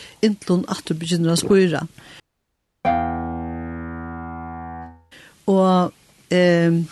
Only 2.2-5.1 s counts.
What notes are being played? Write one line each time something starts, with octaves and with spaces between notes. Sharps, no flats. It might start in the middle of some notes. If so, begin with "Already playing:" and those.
E2 F5 G5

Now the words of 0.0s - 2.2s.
inntlån at du begynner å spore.